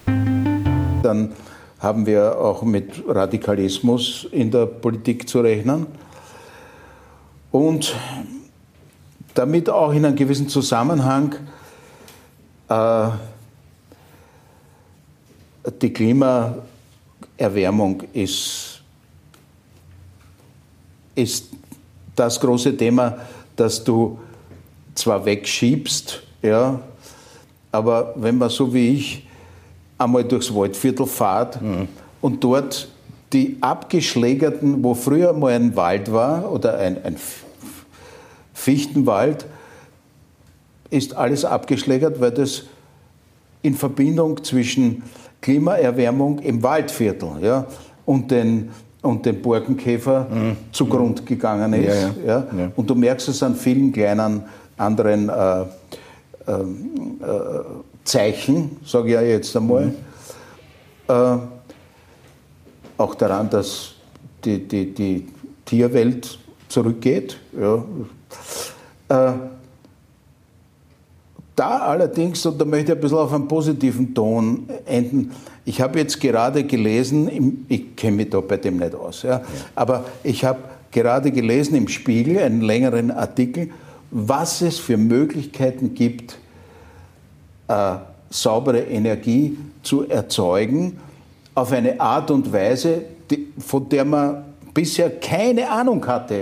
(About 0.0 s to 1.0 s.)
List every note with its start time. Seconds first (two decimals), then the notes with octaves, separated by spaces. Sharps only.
0.07 G#2 C4
0.26 C4
0.46 D4
0.65 F2 C3 D4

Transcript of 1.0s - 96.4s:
dann haben wir auch mit Radikalismus in der Politik zu rechnen. Und damit auch in einem gewissen Zusammenhang äh, die Klimaerwärmung ist, ist das große Thema, das du zwar wegschiebst, ja, aber wenn man so wie ich einmal durchs Waldviertel fahrt mhm. und dort die abgeschlägerten, wo früher mal ein Wald war oder ein, ein Fichtenwald, ist alles abgeschlägert, weil das in Verbindung zwischen Klimaerwärmung im Waldviertel ja, und den und dem Borkenkäfer mhm. zugrund gegangen ist. Ja, ja. Ja. Und du merkst es an vielen kleinen anderen äh, äh, äh, Zeichen, sage ich ja jetzt einmal. Mhm. Äh, auch daran, dass die, die, die Tierwelt zurückgeht. Ja. Äh, da allerdings, und da möchte ich ein bisschen auf einen positiven Ton enden, ich habe jetzt gerade gelesen, ich kenne mich da bei dem nicht aus, ja, aber ich habe gerade gelesen im Spiegel einen längeren Artikel, was es für Möglichkeiten gibt, äh, saubere Energie zu erzeugen, auf eine Art und Weise, die, von der man bisher keine Ahnung hatte.